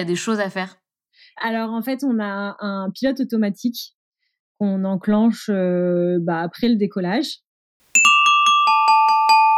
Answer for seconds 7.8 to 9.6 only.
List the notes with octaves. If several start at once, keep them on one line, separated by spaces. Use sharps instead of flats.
E7
D6 F7
D6
D6
A5
A5
A5
A5